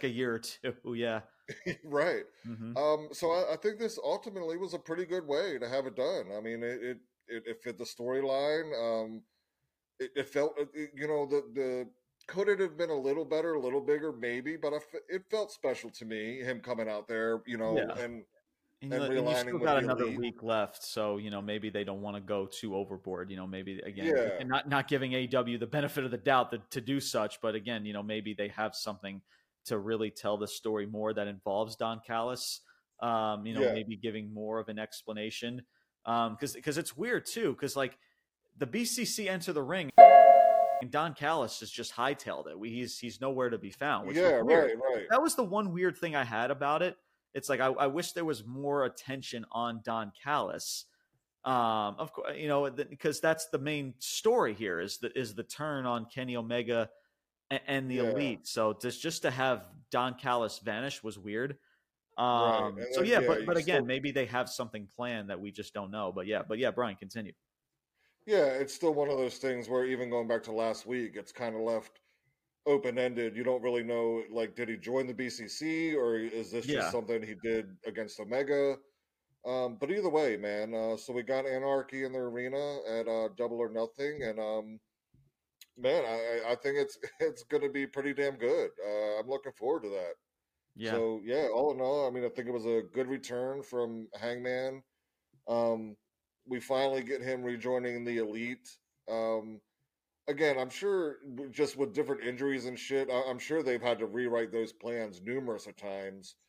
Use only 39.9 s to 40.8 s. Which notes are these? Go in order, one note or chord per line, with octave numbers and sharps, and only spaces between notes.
C#5 E5 F5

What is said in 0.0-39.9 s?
a year or two. Yeah. right. Mm-hmm. Um. So I, I, think this ultimately was a pretty good way to have it done. I mean, it it, it fit the storyline. Um. It, it felt, you know, the the could it have been a little better, a little bigger, maybe? But it felt special to me, him coming out there, you know, yeah. and and, and, and you still got another elite. week left, so you know maybe they don't want to go too overboard. You know, maybe again, yeah. and not not giving AW the benefit of the doubt that, to do such, but again, you know, maybe they have something to really tell the story more that involves Don Callis. Um, you know, yeah. maybe giving more of an explanation because um, because it's weird too because like the BCC enter the ring